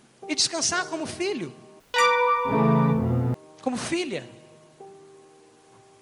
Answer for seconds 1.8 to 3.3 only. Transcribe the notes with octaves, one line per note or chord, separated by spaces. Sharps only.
B4 A#5 D6
C#3 E3 A3
F2 B2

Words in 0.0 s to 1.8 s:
e descansar como filho,